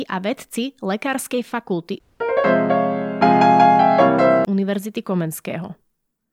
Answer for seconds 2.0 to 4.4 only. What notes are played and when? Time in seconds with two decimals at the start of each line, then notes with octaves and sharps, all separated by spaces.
2.20 A#4
2.28 C5
2.37 C#5
2.44 C3 F3 G#3 C5 E5
2.70 C#5 F5
3.21 C3 F3 G#3 F5 G#5
3.41 F5 G#5
3.59 F5 G#5
3.79 E5 G5
3.98 C3 E3 G3 A#3 C#5 F5
4.18 C5 E5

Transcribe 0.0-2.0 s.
a vedci Lekárskej fakulty